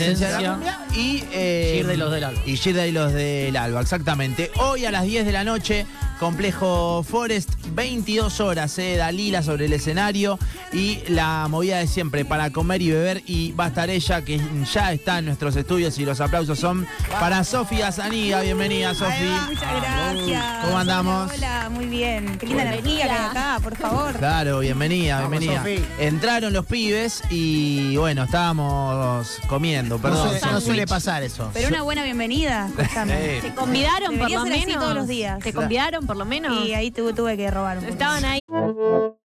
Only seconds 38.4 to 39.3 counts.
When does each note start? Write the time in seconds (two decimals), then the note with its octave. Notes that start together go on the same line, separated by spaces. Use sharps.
38.51 A2 E4
38.55 E3
38.62 A3
38.74 A3
38.85 F2 C3 F3